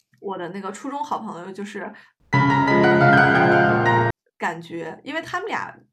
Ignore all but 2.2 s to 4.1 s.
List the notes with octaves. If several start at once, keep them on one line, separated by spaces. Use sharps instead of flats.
C#3 B5 B6
A#5 A#6
F3 G#3 B5 B6
F#5 F#6
C#3 F5 F6
G6
F#5 F#6
F3 G#3 G5 G6
F5 F6
A#2
A#5 A#6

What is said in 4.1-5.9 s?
感觉，因为他们俩